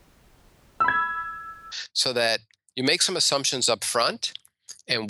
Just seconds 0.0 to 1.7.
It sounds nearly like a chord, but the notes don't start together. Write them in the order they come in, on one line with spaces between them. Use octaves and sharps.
E6 B5 G#6